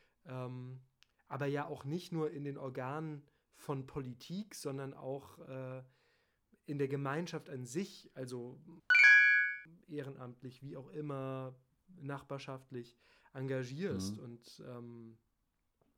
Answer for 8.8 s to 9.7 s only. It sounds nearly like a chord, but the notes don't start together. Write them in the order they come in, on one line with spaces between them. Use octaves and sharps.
F#6 D7 C#7 G#6